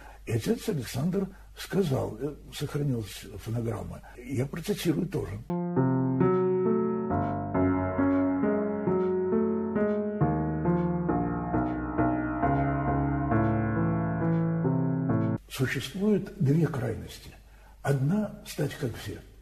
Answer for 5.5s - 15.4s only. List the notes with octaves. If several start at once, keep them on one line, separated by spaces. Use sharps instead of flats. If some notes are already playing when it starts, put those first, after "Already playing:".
Already playing: F3
C3
F#3
A3
G1
F#2
C#4
G#3
F#3
A3
G#3
D#2
F3
A#1
B1
B1
C#2
C#2
A2
E3
E3
C3
A2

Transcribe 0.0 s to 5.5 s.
И отец Александр сказал, э, сохранилась фонограмма, я процитирую тоже.